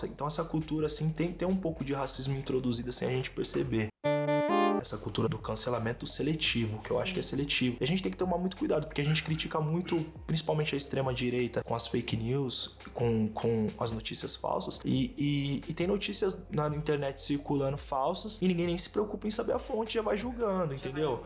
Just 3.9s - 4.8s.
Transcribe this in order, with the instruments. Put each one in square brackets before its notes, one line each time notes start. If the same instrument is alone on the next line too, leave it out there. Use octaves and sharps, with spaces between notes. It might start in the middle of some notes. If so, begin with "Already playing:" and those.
[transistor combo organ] D3 [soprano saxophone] D4
[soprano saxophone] D4
[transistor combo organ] G#3 D4 G4 [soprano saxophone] F4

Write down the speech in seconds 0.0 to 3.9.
Então essa cultura, assim, tem, tem um pouco de racismo introduzida sem a gente perceber.